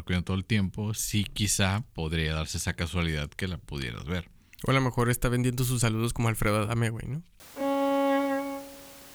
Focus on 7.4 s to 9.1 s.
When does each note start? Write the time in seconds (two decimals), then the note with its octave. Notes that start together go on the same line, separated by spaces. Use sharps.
7.59 C#4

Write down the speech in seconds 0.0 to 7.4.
cuidando todo el tiempo, sí quizá podría darse esa casualidad que la pudieras ver. O a lo mejor está vendiendo sus saludos como Alfredo Adame, güey, ¿no?